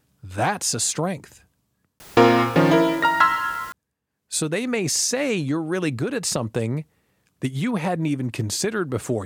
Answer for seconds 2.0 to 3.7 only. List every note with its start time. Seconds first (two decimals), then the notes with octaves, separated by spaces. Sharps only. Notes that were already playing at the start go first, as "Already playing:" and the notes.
2.17 A#2 C4 F4 A#4
2.56 D#3 F3 C#4
2.71 E4 A#4
3.02 A#5 F6 A#6
3.20 C6 E6 F6 G#6 B6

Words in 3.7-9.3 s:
So they may say you're really good at something that you hadn't even considered before.